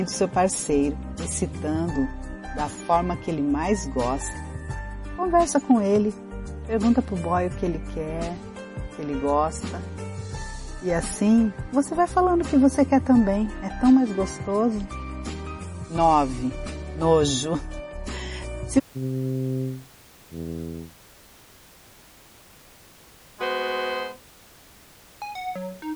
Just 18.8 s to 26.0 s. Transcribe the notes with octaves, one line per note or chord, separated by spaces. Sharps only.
C3
E2
G#3 B3 F#4 C5
G#5
F#5
F#3
D#4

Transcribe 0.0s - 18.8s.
do seu parceiro, excitando da forma que ele mais gosta. Conversa com ele, pergunta pro boy o que ele quer, o que ele gosta. E assim, você vai falando o que você quer também. É tão mais gostoso. 9. Nojo. Se